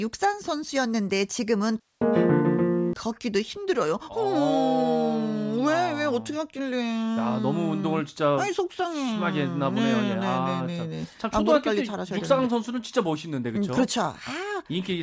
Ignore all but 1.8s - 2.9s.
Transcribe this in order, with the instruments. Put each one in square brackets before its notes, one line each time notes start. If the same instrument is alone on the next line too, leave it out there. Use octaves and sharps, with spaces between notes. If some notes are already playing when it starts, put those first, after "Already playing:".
[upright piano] G#3 [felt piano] A#3
[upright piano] F3
D3
F3
F3